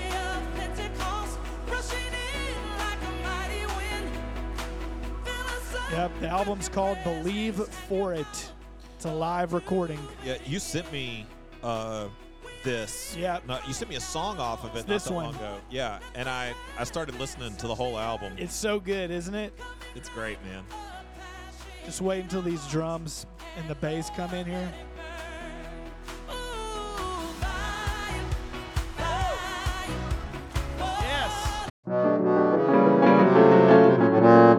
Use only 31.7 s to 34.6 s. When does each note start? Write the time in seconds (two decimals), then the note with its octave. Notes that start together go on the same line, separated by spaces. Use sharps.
31.86 B2 F#3
32.03 A3 D4 G4
32.19 B2 F#3
32.36 A3 D4 G4
32.52 C#3 E3
32.69 G3 A#3 C#4
32.85 E3
33.02 G3 A#3 C#4
33.19 C3 F#3
33.35 A3 C#4 F4 A4
33.52 F#3
33.68 A3 C#4 F4 A4
33.84 C3 F#3
33.95 A#2
34.01 A3 C#4
34.07 A2
34.17 A#2 F#3
34.34 A3 C#4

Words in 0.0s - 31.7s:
Yep, the album's called Believe For It. It's a live recording. Yeah, you sent me uh this. Yeah. You sent me a song off of it not this that long ago. Yeah, and I I started listening to the whole album. It's so good, isn't it? It's great, man. Just wait until these drums and the bass come in here. Yes.